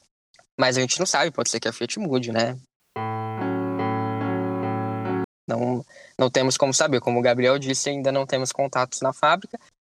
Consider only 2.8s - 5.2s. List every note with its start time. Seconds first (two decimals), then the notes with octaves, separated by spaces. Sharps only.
2.96 A2
3.37 F#3 C#4
3.79 A2
4.21 F#3 C#4
4.63 A2
5.05 F#3 C#4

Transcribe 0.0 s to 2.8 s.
Mas a gente não sabe, pode ser que a Fiat mude, né?